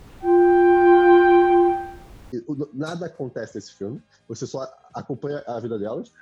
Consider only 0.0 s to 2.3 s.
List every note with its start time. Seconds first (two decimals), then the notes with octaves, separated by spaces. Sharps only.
0.23 F4 G5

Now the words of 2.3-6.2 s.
nada acontece nesse filme. Você só acompanha a vida delas.